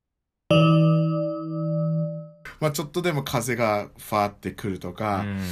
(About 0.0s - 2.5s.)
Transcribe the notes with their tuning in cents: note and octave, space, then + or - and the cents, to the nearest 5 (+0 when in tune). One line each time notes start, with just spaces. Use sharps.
E3 -45 D5 +10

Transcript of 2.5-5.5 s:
まあ、ちょっとでも風がファーってくるとか、